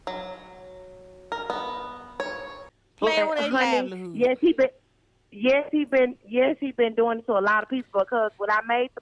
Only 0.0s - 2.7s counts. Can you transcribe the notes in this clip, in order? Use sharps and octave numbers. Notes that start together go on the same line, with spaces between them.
F#3
A#4
B3
C#5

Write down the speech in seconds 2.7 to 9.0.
Playing with their livelihood. Yes, he been. Yes, he been. Yes, he been doing it to a lot of people because when I made the